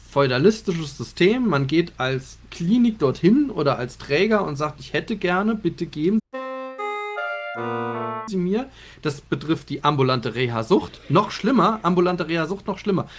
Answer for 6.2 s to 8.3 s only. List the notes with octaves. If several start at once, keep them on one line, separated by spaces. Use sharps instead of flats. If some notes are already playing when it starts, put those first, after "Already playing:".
C4
G#4
D5 F5
A#2 B3
A3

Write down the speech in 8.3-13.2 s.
Sie mir. Das betrifft die ambulante Reha-Sucht. Noch schlimmer, ambulante Reha-Sucht noch schlimmer.